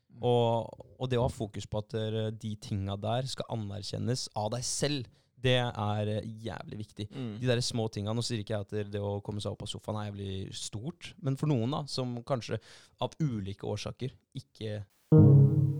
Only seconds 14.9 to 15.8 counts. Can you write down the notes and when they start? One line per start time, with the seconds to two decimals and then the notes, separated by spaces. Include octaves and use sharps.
15.12 D#3
15.18 G#2
15.24 C#3